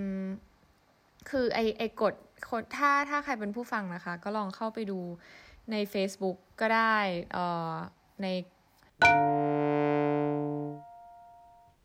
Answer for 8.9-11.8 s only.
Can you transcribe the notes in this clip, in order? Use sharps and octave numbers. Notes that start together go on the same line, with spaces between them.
D3 F5 A#5 F#6 D7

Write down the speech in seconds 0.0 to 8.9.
มคือไอไอกฎถ้าถ้าใครเป็นผู้ฟังนะคะ ก็ลองเข้าไปดู ใน Facebook ก็ได้ เอ่อใน